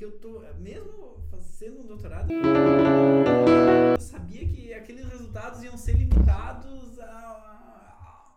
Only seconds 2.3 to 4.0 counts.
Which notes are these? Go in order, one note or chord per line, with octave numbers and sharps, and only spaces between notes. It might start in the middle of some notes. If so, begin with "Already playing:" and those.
Already playing: E4
C#3 E4
D4
E4
E4
C#3 D4
B2 D4
E4
F#4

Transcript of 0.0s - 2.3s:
eu tô, mesmo fazendo um doutorado,